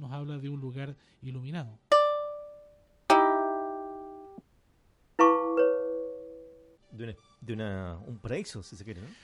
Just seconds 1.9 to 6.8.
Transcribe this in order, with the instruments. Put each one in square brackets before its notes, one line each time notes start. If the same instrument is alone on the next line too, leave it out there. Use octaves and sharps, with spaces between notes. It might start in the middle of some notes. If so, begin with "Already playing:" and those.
[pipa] D5
[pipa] D#4 E4 [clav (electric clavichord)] G4
[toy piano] E4 B4 F5 A5 C#6 D6
B4 C#5